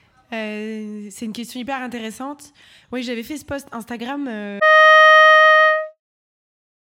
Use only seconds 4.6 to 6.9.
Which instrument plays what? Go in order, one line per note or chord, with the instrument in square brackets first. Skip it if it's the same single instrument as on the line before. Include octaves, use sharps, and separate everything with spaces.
[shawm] D#5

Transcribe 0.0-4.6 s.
Euh, c'est une question hyper intéressante. Oui, j'avais fait ce post Instagram